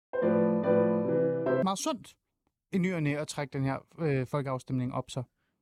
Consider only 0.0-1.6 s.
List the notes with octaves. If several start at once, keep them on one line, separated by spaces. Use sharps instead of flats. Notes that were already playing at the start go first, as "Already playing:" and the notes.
C5
A2 F3 B4 D5
A2 F3 B4 D5
C3 E3
C3 C5 E5